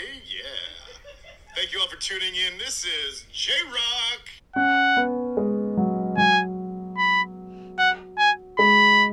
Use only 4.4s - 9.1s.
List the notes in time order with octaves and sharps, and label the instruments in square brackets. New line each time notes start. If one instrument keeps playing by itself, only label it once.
[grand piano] C#4 [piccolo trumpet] F#5
[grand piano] B3
G#3
F#3
[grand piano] F#3 [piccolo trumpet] G#5
[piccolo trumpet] B5
F#5
G#5
[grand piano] G#3 [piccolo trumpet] B5